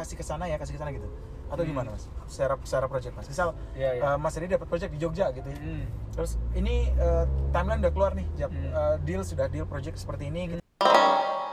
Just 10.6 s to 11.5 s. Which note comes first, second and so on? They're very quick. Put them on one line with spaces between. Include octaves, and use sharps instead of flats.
G3 C4 D#3 C#4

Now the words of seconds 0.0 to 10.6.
kasih ke sana ya kasih ke sana gitu atau Hmm. gimana mas secara secara project mas misal Iya, iya. eh, mas Riri dapat project di Jogja gitu ya Hmm. terus ini eh, timeline udah keluar nih Jap. Hmm. Eh, deal sudah deal project seperti ini kita